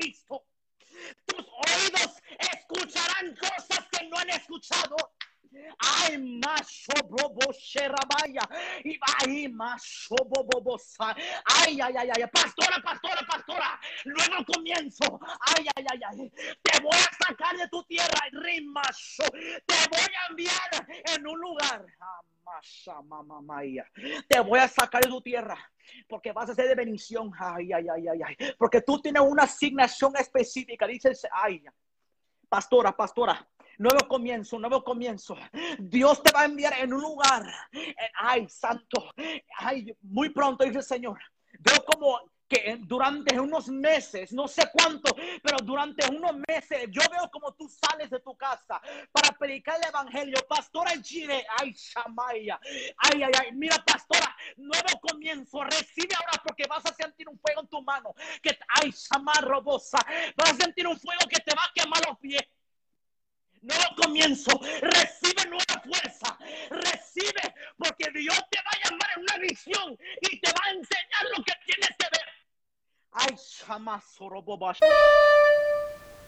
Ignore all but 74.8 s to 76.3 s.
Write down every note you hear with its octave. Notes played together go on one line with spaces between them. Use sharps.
D#5
D5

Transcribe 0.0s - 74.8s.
visto. Tus oídos escucharán cosas que no han escuchado. Ay, macho bobo sherabaya. Y ay, macho bobo Ay, ay, ay, ay. Pastora, pastora, pastora. Luego comienzo. Ay, ay, ay, ay. Te voy a rimacho. Te voy a enviar en un lugar. Te voy a sacar de tu tierra porque vas a ser de bendición. Ay, ay, ay, ay, ay. Porque tú tienes una asignación específica. Dices, ay, pastora, pastora, nuevo comienzo, nuevo comienzo. Dios te va a enviar en un lugar. Ay, santo. Ay, muy pronto dice el Señor. Veo como durante unos meses, no sé cuánto, pero durante unos meses, yo veo como tú sales de tu casa para predicar el evangelio. Pastora Gire, ay, Shamaya, ay, ay, ay, mira, pastora, nuevo comienzo, recibe ahora porque vas a sentir un fuego en tu mano, que, ay, Shamar Robosa, vas a sentir un fuego que te va a quemar los pies nuevo comienzo, recibe nueva fuerza, recibe, porque Dios te va a llamar en una visión y te va a enseñar lo que tienes que ver. Ay,